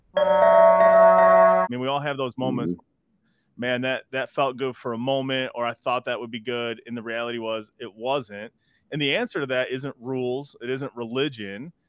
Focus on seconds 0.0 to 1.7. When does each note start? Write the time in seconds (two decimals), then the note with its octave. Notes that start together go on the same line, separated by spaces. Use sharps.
0.17 F#3 D5
0.42 E5
0.80 E5
1.18 E5